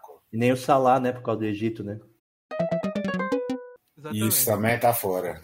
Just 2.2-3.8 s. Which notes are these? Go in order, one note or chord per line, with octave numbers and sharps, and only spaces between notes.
D#5
F3 E5
F3 E5
G3 D#5
G#3 D5
G3
C#5
F#3
G3 C5
C#4 B4
C4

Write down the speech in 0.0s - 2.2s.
nem o Salah, né, por causa do Egito, né?